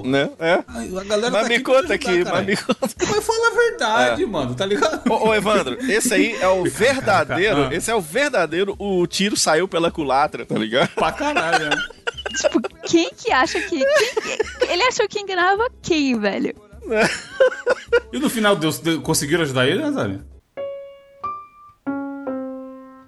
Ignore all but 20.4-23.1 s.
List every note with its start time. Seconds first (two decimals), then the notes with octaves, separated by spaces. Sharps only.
20.57 C#5
21.24 D6
21.87 C#4
22.27 C4